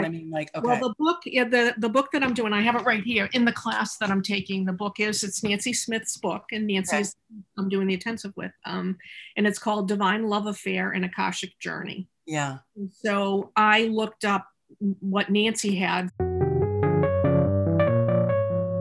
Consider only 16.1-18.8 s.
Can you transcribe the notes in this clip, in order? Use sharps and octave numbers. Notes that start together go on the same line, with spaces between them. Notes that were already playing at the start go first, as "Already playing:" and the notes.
F2 F#4
C3 D#3 G4
G2 G#4
D3 F3 G#4
F#2 C#5
C#3 F3 D5
G2
E3
D5
A#2 C#5
F3 D5
G#2 C#5
F3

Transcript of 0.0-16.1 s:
what I mean? Like, Well, the book, yeah, the the book that I'm doing, I have it right here in the class that I'm taking. The book is it's Nancy Smith's book, and Nancy Okay. I'm doing the intensive with, um, and it's called Divine Love Affair and Akashic Journey. yeah, And so I looked up what Nancy had